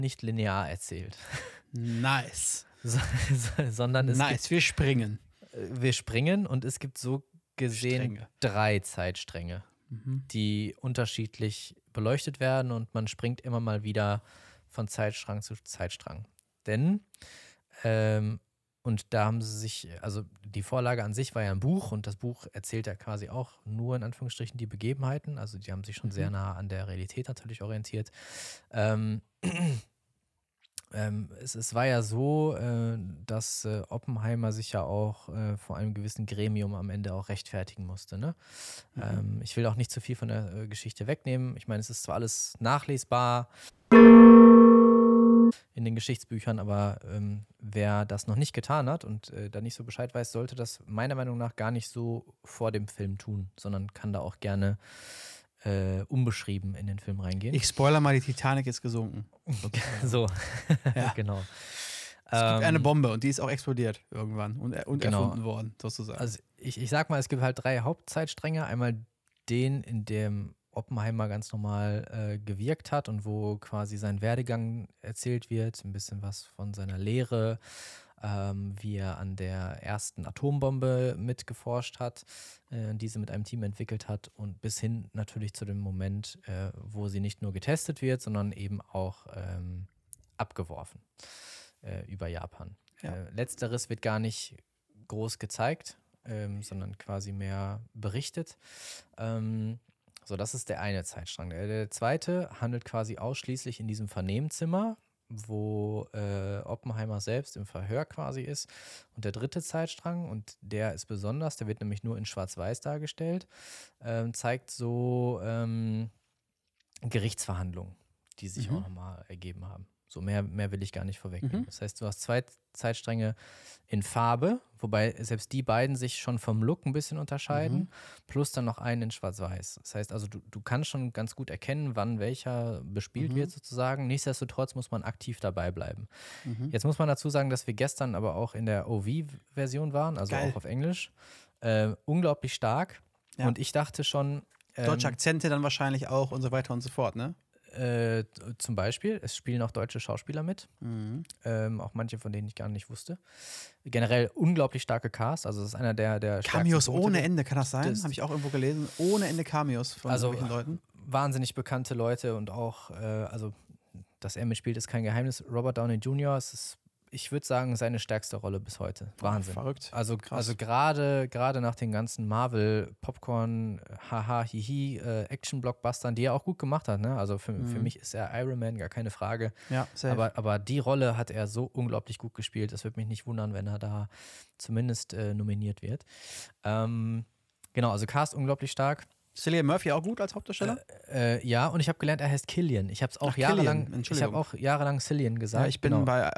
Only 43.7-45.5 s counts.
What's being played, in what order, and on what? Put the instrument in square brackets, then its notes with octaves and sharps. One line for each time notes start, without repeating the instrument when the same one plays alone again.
[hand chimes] A#3 G#4 A#4 B4 C#6 A6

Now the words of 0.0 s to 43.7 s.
nicht linear erzählt, Nice. so, so, sondern es nice. Wir springen. gibt, wir springen und es gibt so gesehen Stränge. drei Zeitstränge, die unterschiedlich beleuchtet werden und man springt immer mal wieder von Zeitstrang zu Zeitstrang. Denn ähm, und da haben sie sich, also die Vorlage an sich war ja ein Buch und das Buch erzählt ja quasi auch nur in Anführungsstrichen die Begebenheiten. Also die haben sich schon sehr nah an der Realität natürlich orientiert. Ähm, ähm, es, es, war ja so, äh, dass äh, Oppenheimer sich ja auch äh, vor einem gewissen Gremium am Ende auch rechtfertigen musste. Ne? Mhm. Ähm, ich will auch nicht zu viel von der äh, Geschichte wegnehmen. Ich meine, es ist zwar alles nachlesbar